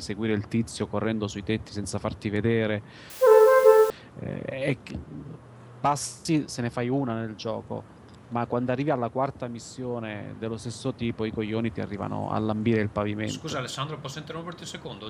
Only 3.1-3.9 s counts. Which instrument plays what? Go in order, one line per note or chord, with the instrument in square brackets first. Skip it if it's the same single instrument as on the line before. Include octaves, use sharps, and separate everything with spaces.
[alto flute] C5
A4
C5
A4